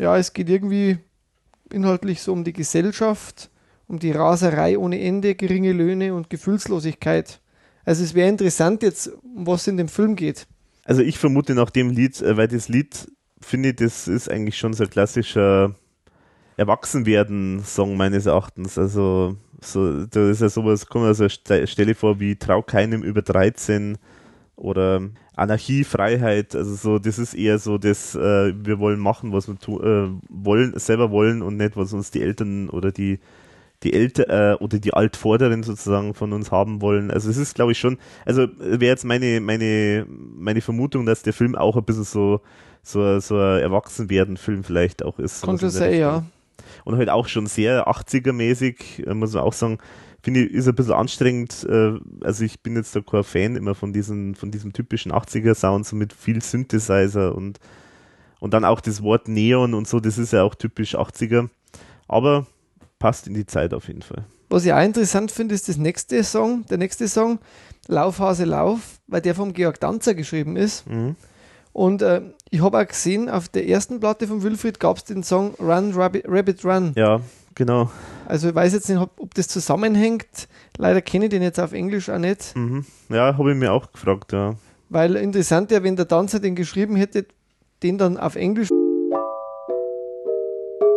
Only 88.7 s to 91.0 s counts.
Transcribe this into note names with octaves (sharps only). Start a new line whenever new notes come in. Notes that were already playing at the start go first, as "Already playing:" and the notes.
Already playing: D4 F4 A4
C#5 E5 G5 B5 D6
F#4 B4 E5
G4 A#4 D#5
G#4 E5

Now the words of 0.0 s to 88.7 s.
Ja, es geht irgendwie inhaltlich so um die Gesellschaft, um die Raserei ohne Ende, geringe Löhne und Gefühlslosigkeit. Also es wäre interessant jetzt, um was in dem Film geht. Also ich vermute nach dem Lied, äh, weil das Lied, finde ich, das ist eigentlich schon so ein klassischer Erwachsenwerden-Song meines Erachtens. Also so, da ist ja sowas, kommt eine Ste- Stelle vor wie Trau keinem über 13 oder Anarchie, Freiheit, also so, das ist eher so das, äh, wir wollen machen, was wir tu, äh, wollen, selber wollen und nicht, was uns die Eltern oder die die Älter äh, oder die Altvorderen sozusagen von uns haben wollen. Also es ist, glaube ich, schon, also wäre jetzt meine, meine, meine Vermutung, dass der Film auch ein bisschen so, so, so ein Erwachsenwerden-Film vielleicht auch ist. Schon sein, ja. Und halt auch schon sehr 80er-mäßig, äh, muss man auch sagen, finde ich, ist ein bisschen anstrengend. Äh, also ich bin jetzt da kein Fan immer von diesen, von diesem typischen 80er-Sound, so mit viel Synthesizer und, und dann auch das Wort Neon und so, das ist ja auch typisch 80er. Aber passt in die Zeit auf jeden Fall. Was ich auch interessant finde, ist das nächste Song, der nächste Song, Laufhase Lauf, weil der vom Georg Danzer geschrieben ist. Mhm. Und äh, ich habe auch gesehen, auf der ersten Platte von Wilfried gab es den Song Run, Rabbit, Rabbit Run. Ja, genau. Also ich weiß jetzt nicht, ob, ob das zusammenhängt. Leider kenne ich den jetzt auf Englisch auch nicht. Mhm. Ja, habe ich mir auch gefragt, ja. Weil interessant ja, wenn der Danzer den geschrieben hätte, den dann auf Englisch